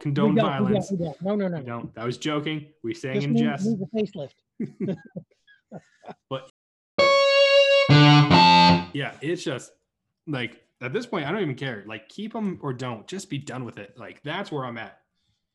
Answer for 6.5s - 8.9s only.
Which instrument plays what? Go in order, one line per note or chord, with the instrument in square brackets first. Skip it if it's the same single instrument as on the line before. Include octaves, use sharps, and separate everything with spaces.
[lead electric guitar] C#5
D3
F2 A5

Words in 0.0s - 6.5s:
condone don't, violence. We don't, we don't. No, no, no. We don't. That was joking. We sang just in jest. Move facelift. but